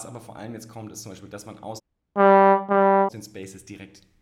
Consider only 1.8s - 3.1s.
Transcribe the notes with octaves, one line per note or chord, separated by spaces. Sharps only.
G3
G3